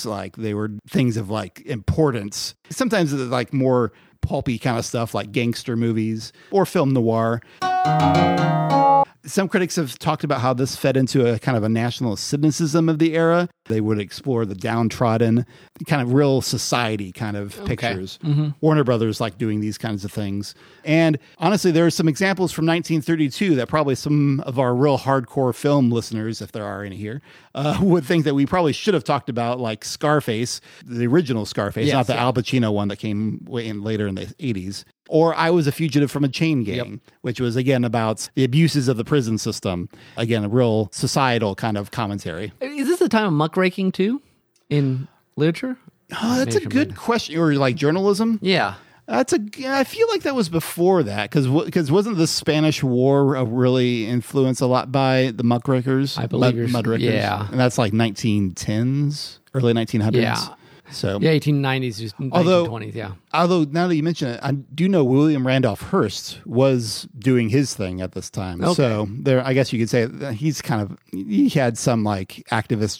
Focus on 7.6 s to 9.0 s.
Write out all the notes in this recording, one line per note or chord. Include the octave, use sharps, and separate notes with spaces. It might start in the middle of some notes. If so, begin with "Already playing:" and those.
F#4
D#3
F#2
F3
D#3
C#4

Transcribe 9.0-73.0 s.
Some critics have talked about how this fed into a kind of a national cynicism of the era. They would explore the downtrodden, kind of real society kind of pictures. Warner Brothers like doing these kinds of things. And honestly, there are some examples from 1932 that probably some of our real hardcore film listeners, if there are any here, uh, would think that we probably should have talked about, like Scarface, the original Scarface, Yes, not the yeah. Al Pacino one that came way in later in the 80s. Or I was a fugitive from a chain gang, which was again about the abuses of the prison system. Again, a real societal kind of commentary. Is this the time of muckraking too in literature? Oh, that's a good question. Or like journalism. Yeah. That's a. I feel like that was before that because because wasn't the Spanish War uh, really influenced a lot by the muckrakers? I believe Mud, yeah. and that's like 1910s, early 1900s. Yeah. So Yeah, 1890s, just Although- 1920s, yeah. Although now that you mention it, I do know William Randolph Hearst was doing his thing at this time. Okay. So there, I guess you could say he's kind of he had some like activist